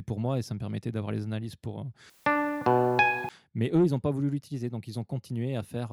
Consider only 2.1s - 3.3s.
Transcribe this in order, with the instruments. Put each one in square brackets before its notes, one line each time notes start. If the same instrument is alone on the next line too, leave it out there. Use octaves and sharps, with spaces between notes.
[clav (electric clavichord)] D4
B2
G#5